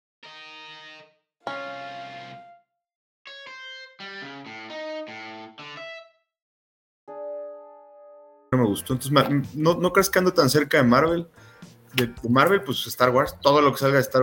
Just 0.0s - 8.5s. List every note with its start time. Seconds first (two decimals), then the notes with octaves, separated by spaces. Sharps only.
0.24 A#4 D#5
1.47 C2 C#4 F4 F5
3.27 C#5
3.47 C5
4.00 G3
4.22 C#3
4.46 A2
4.70 D#4
5.08 A2
5.59 D3
5.77 E5
7.08 D4 G#4